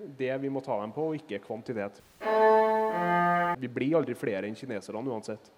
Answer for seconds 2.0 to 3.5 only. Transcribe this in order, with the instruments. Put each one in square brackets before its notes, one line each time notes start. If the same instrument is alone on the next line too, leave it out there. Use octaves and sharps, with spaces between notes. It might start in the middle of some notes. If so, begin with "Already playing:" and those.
[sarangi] A3
F3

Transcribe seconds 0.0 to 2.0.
det vi må ta dem på, og ikke kvantitet.